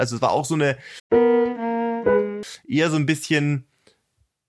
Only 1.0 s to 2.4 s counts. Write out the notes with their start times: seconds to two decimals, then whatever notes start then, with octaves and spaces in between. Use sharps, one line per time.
1.12 B3 A#4
1.59 A#3
2.06 G#3 G#4 B4